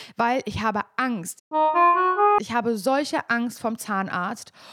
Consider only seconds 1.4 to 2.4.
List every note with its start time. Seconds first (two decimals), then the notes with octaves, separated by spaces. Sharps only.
1.53 D#4
1.75 F4
1.95 F#4
2.18 G#4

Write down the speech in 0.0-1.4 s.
weil ich habe Angst.